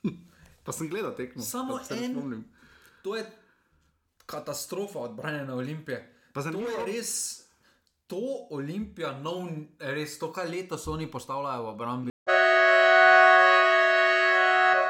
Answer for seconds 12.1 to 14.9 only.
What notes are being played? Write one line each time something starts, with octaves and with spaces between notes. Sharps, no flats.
F#4 C#5 D#5 E5 F#5